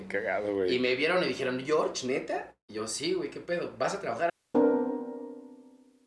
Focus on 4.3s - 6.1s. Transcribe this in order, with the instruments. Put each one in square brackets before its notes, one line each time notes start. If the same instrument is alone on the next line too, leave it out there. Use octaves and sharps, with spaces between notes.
[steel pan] B3 C4 D4 A#4 C5